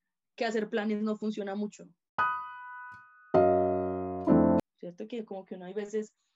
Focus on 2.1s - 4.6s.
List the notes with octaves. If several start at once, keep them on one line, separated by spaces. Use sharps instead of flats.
B5 D#6 F#6
F#2 D#5 F5
F2 A3 C4 D4 E4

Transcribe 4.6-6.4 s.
¿cierto? Que como que uno hay veces